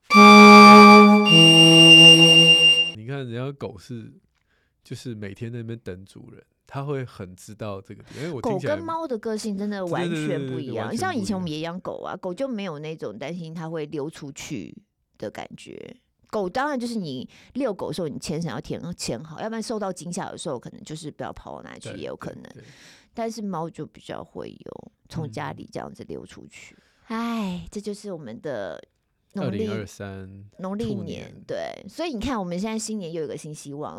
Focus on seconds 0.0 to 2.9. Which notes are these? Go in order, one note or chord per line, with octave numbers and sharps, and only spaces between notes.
G#3 D6
E3 F7